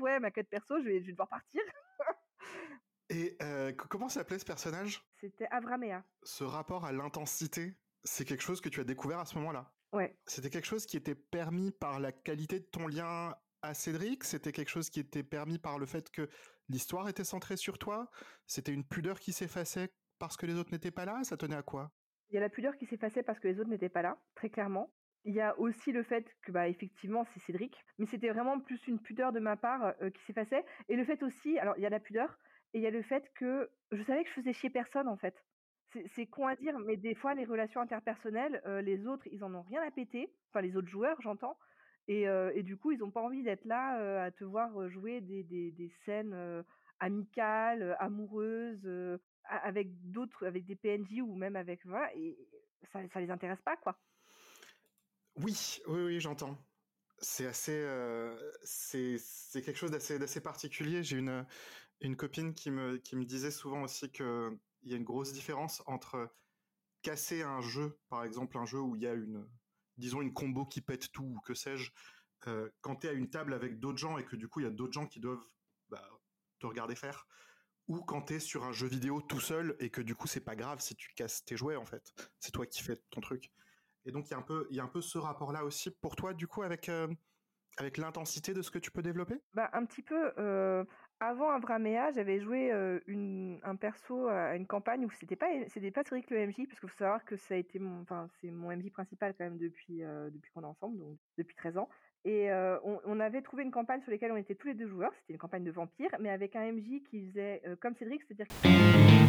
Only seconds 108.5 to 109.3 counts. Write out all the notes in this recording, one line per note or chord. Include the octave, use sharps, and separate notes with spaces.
F#2 F3
G#2
G#2 D3
A2 D#3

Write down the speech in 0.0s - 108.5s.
Ouais, ma quête perso, je vais, je vais devoir partir. Et euh, comment s'appelait ce personnage? C'était Avramea. Ce rapport à l'intensité, c'est quelque chose que tu as découvert à ce moment-là? Ouais. C'était quelque chose qui était permis par la qualité de ton lien à Cédric? C'était quelque chose qui était permis par le fait que l'histoire était centrée sur toi? C'était une pudeur qui s'effaçait parce que les autres n'étaient pas là? Ça tenait à quoi? Il y a la pudeur qui s'effaçait parce que les autres n'étaient pas là, très clairement. Il y a aussi le fait que, bah, effectivement, c'est Cédric, mais c'était vraiment plus une pudeur de ma part euh, qui s'effaçait. Et le fait aussi, alors il y a la pudeur, et il y a le fait que je savais que je faisais chier personne, en fait. C'est con à dire, mais des fois, les relations interpersonnelles, euh, les autres, ils en ont rien à péter. Enfin, les autres joueurs, j'entends. Et, du coup, ils n'ont pas envie d'être là à te voir jouer des, des, des scènes amicales, amoureuses, avec d'autres, avec des PNJ ou même avec. Voilà, et ça, ça les intéresse pas, quoi. Oui, oui, oui, j'entends c'est assez, euh, c'est quelque chose d'assez particulier. J'ai une une copine qui me qui me disait souvent aussi que il y a une grosse différence entre casser un jeu, par exemple un jeu où il y a une disons une combo qui pète tout ou que sais-je, euh, quand tu es à une table avec d'autres gens et que du coup il y a d'autres gens qui doivent bah, te regarder faire, ou quand tu es sur un jeu vidéo tout seul et que du coup c'est pas grave si tu casses tes jouets en fait, c'est toi qui fais ton truc. Et donc, il y a un peu, y a un peu ce rapport-là aussi pour toi, du coup, avec, euh, avec l'intensité de ce que tu peux développer? Bah, Un petit peu. Euh, avant Avramea, j'avais joué euh, un perso à une campagne où c'était pas, c'était pas Cédric le MJ, parce qu'il faut savoir que ça a été enfin, c'est mon MJ principal quand même depuis, depuis qu'on est ensemble, donc depuis 13 ans. Et euh, on, avait trouvé une campagne sur laquelle on était tous les deux joueurs. C'était une campagne de vampires, mais avec un MJ qui faisait euh, comme Cédric, c'est-à-dire